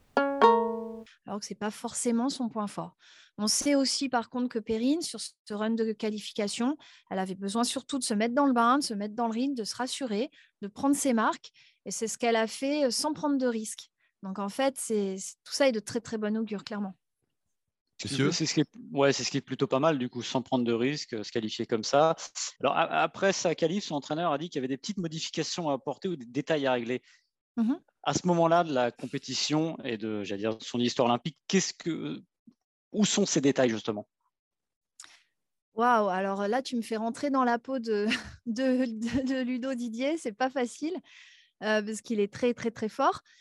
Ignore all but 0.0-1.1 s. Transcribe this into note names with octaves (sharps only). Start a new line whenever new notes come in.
C#4
A3 A#4